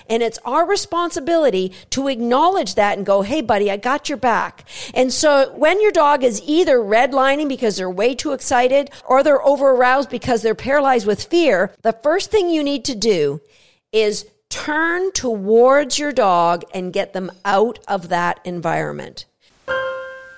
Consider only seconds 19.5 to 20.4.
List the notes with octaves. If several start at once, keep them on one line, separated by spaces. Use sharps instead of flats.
C5 F6 G6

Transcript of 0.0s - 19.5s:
And it's our responsibility to acknowledge that and go, Hey, buddy, I got your back. And so when your dog is either redlining because they're way too excited or they're over aroused because they're paralyzed with fear, the first thing you need to do is turn towards your dog and get them out of that environment.